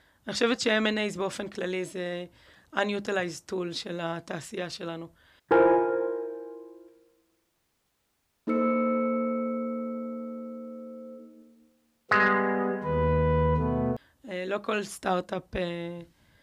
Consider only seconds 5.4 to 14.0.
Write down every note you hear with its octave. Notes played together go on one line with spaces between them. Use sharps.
E4 F4 A#4 C5 G#5
A#3 D#4 A4 C5 E6 C#7
G3 G#3 B3
D#2 B4
B2 A3 B3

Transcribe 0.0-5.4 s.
אני חושבת ש-M&A באופן כללי זה unutilized tool של התעשייה שלנו.